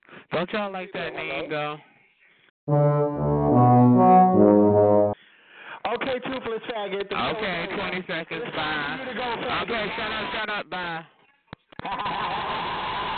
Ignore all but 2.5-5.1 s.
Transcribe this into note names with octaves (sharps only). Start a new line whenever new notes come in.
D3
D2
B2
F#3
G#2
G#2